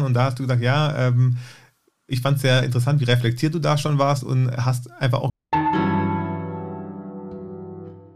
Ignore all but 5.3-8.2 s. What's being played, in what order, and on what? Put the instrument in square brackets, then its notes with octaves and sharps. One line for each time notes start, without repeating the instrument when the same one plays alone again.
[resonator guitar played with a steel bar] D#3 [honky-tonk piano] A5
[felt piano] G2 E3 F#3 [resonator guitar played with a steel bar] C#4 E4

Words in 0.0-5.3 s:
Und da hast du gesagt, ja, ähm, ich fand es sehr interessant, wie reflektiert du da schon warst und hast einfach auch